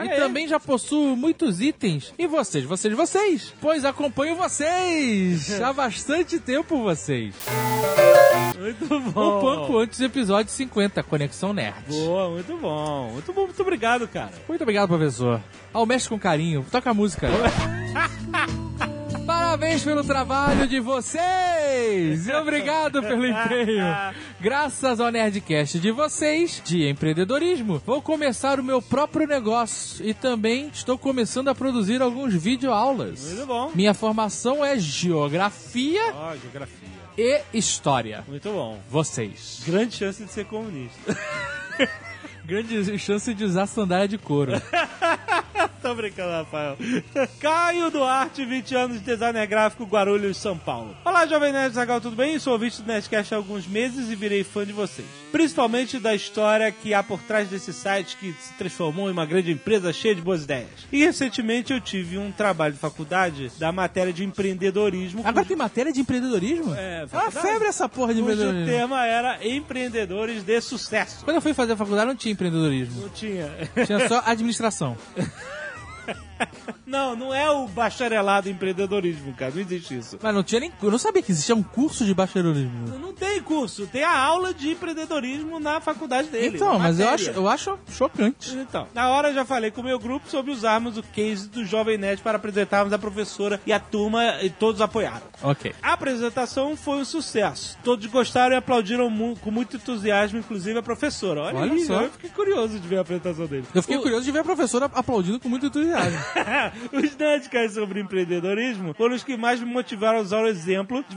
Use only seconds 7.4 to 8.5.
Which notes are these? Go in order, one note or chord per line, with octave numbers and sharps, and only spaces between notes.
B2 A3
G3
F3 C5 D5 F#5
C5 C#5 F5
B2 F4